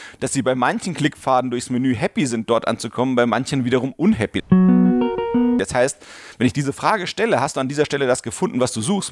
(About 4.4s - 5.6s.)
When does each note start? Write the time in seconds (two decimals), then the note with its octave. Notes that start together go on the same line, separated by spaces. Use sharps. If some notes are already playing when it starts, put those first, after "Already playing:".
4.52 F#3
4.69 B3
4.85 F#4
5.01 A#4
5.18 A#4
5.34 B3